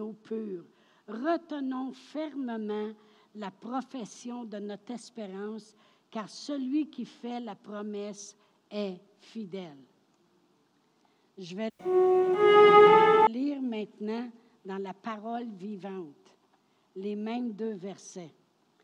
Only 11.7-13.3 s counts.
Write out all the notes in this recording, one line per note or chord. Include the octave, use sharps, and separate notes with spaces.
F#4
G#4
A4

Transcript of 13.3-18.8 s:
lire maintenant dans la parole vivante les mêmes deux versets.